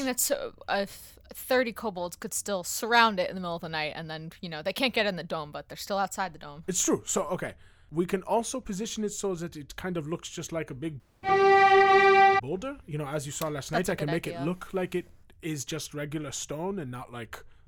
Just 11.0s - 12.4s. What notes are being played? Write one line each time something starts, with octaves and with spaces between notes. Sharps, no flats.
G4
G4